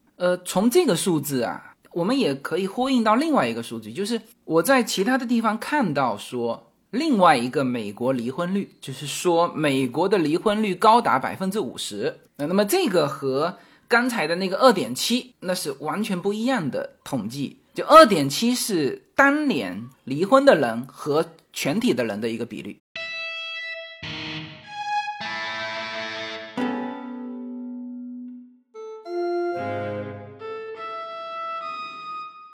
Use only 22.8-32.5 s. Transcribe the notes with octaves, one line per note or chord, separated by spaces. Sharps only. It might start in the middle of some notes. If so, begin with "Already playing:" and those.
E5
A2 D#3
G#5
A3 E4
B3 C#4 G4 A4
A4
F4 F5
G#2 C3 G#3 C5
A4
E5
D#6